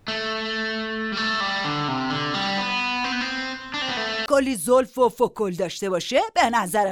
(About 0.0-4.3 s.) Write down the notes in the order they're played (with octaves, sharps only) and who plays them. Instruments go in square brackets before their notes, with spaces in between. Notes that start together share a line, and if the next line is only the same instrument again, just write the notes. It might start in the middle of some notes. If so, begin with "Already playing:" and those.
[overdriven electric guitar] A3
G3
A3
G3
D3
C3
D3
G3
B3
C4
B3
C4
D4
C4
B3
A3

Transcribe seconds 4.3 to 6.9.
کلی زلف و فکل داشته باشه به نظر